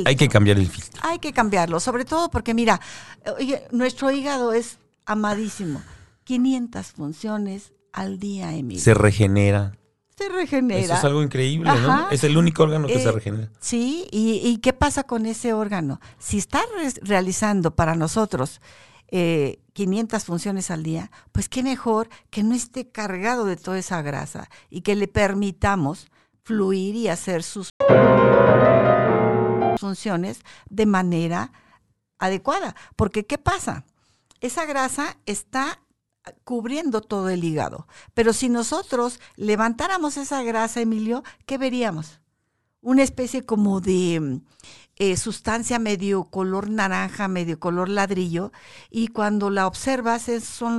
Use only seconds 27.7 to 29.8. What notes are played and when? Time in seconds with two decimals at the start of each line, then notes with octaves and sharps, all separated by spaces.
27.80 C#5
27.88 C2 B2 G#3 A#4 C5
28.03 A#4 C5
28.17 A#4 C5
28.33 B4 C#5
28.46 C2 B2 G#3 C#5 D#5
28.60 D#5
28.65 D5 E5
28.85 D#5 F5
29.04 A#2 F#3 A3
29.61 A#2 F5 G5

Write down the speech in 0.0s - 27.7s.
hay que cambiar el filtro. Hay que cambiarlo, sobre todo porque mira, nuestro hígado es amadísimo. 500 funciones al día, Emilio. Se regenera. Se regenera. Eso es algo increíble, ¿no? Es el único órgano que se eh, regenera. Sí, y, qué pasa con ese órgano? Si está realizando para nosotros 500 eh, funciones al día, pues qué mejor que no esté cargado de toda esa grasa y que le permitamos fluir y hacer sus